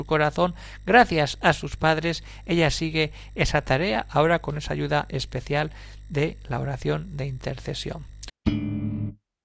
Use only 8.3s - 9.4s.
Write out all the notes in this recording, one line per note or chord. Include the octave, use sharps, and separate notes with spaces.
D1 G#2 A3 D4